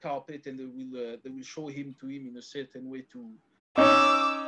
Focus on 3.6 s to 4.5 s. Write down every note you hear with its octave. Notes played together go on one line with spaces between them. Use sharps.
C#4 D#4 D6 E6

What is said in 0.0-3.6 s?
carpet, and they will uh, they will show him to him in a certain way to